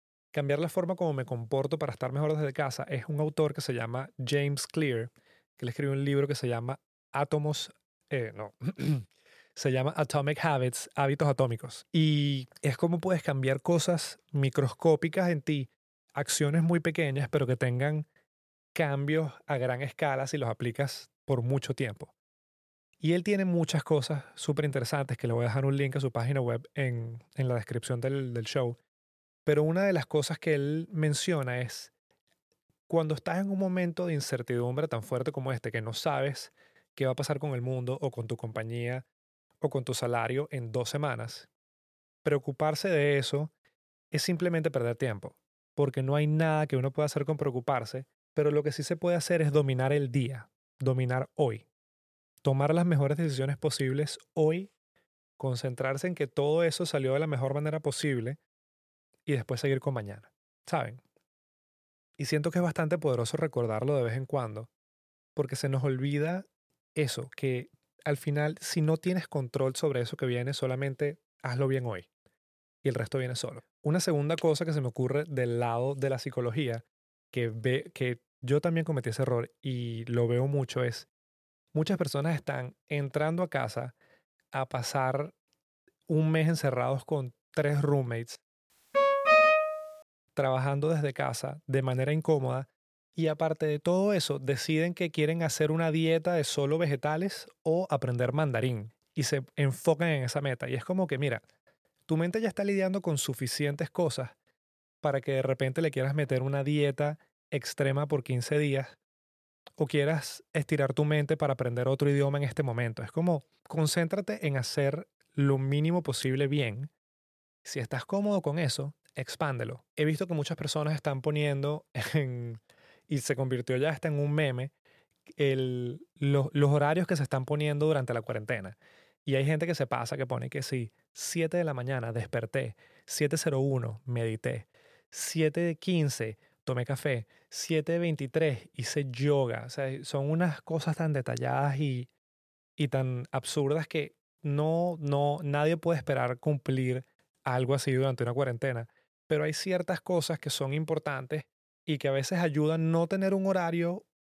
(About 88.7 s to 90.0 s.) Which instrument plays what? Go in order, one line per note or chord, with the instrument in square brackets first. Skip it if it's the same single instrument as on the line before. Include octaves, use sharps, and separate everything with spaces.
[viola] C#5
D#5